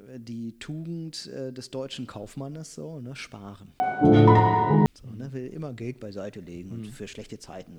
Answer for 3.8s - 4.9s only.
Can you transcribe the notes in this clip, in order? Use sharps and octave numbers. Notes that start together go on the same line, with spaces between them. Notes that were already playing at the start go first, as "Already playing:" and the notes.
Already playing: F#5
A2 F3 A3 D4
B5
A#5
D#3 G#3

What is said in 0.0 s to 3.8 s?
die Tugend äh, des deutschen Kaufmannes, so, ne, sparen.